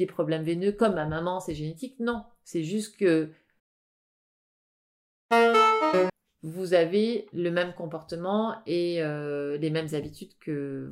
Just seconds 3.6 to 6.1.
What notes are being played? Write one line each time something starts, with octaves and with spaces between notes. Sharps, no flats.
A#3
A4
D#4
F#3